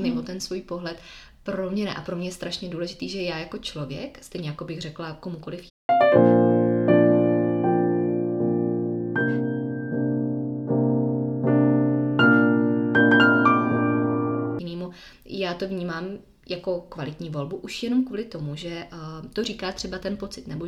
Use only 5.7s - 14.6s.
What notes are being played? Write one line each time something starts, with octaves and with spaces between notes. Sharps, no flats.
F5
D5
A#2 F3 D4 C5
A#2 F3 D4 D5
A#2 F3 D4 G5
A#2 F3 D4
C3 A#3 D4 G6
C3 A#3 D4
C3 A#3 D4
C3 A#3 D4
A#2 A#3 D4 F6
A#2 A#3 D4 G6
G6
F6
D6
A#2 A#3 D4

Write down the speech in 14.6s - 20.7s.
jinému, já to vnímám jako kvalitní volbu už jenom kvůli tomu, že uh, to říká třeba ten pocit, nebo